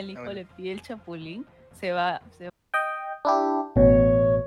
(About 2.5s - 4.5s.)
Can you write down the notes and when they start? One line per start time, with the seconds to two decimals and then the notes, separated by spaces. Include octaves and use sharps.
2.74 D#5 G5
3.25 D4 E4 G4
3.76 A1 B2 C#5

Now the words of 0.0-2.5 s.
el hijo Ah, bueno. le pide el chapulín, se va, se